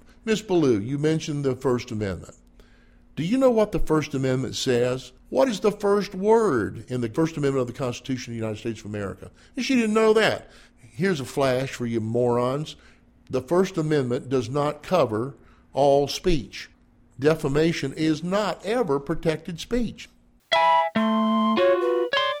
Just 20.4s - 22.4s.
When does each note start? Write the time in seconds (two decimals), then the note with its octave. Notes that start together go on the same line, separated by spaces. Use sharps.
20.53 E5 G#5 B5
20.96 A3 C6
21.57 F4 F#4 C#5
21.81 B4
22.13 C#5 D5 C6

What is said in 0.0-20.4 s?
Miss you mentioned the First Amendment. Do you know what the First Amendment says? What is the first word in the First Amendment of the Constitution of the United States of America? And she didn't know that. Here's a flash for you morons. The First Amendment does not cover all speech. Defamation is not ever protected speech.